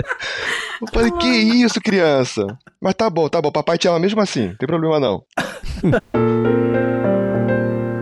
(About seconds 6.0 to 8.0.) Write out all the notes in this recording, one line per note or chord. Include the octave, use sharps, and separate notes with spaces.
A#2 A4
C4 A#4
C4 C5
G3 D5
A#2
C5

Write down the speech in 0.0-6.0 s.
Eu falei, que isso, criança? Mas tá bom, tá bom, papai te ama mesmo assim, não tem problema não.